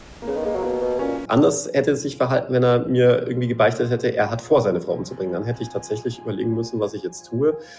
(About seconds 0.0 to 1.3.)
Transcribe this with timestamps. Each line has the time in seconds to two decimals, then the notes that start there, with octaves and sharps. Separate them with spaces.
0.22 A#3
0.27 C#3 B3
0.37 D#3
0.45 G#3 A#3
0.54 F#3
0.64 B2 B3
0.82 B2
0.99 A#2 C#4